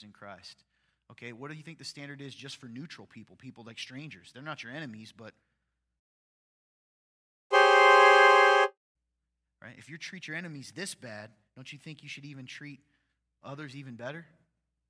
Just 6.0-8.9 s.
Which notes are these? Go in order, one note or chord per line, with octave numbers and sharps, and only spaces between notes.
G4 G#4 C5 C#5 C6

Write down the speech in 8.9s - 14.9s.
right? If you treat your enemies this bad, don't you think you should even treat others even better?